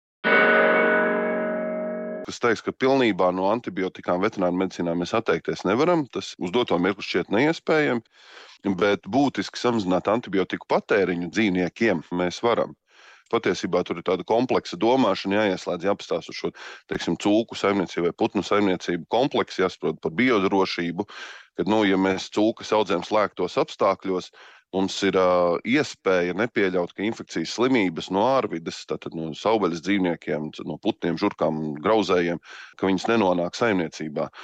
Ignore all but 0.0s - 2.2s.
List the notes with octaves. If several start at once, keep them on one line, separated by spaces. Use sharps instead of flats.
F#3 G#3 A#3 C#4